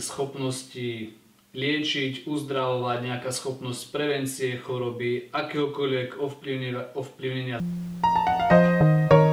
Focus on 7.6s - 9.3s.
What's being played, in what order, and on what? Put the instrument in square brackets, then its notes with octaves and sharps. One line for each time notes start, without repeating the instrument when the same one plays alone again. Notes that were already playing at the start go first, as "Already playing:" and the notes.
Already playing: [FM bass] F3
[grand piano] A#5
A5
F#5
F5
[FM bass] F3 [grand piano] C5 D#5
[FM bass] D#3
[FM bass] D#3 [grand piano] A#4 C#5